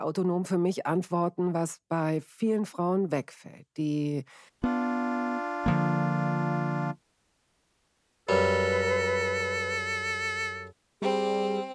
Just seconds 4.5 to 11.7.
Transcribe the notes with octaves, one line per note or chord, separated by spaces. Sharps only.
B3 D4 F4
D3 F3 A#3
F#2 G3 A4 B4
G3 C4 G#4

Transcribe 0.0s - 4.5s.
autonom für mich antworten, was bei vielen Frauen wegfällt, die